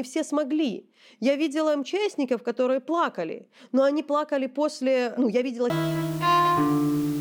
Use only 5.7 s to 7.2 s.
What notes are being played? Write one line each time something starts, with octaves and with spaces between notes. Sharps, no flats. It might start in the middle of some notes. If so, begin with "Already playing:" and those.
Already playing: D#3 E4
F4
D3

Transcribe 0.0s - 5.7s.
все смогли. Я видела МЧСников, которые плакали, но они плакали после... Ну, я видела